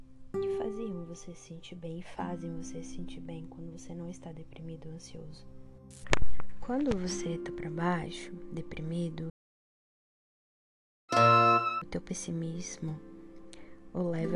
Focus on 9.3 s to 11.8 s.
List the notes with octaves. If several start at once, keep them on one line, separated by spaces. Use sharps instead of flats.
A#2 F4 E6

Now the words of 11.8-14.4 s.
o teu pessimismo o leva